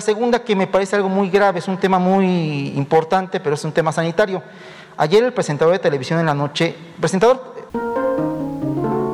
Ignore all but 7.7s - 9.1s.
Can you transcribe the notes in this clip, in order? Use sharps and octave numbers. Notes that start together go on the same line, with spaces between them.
A#3 A#4
C#4 C5
D#3 D#4
C#4
C#3 D#4
F4
A3 A4
F#4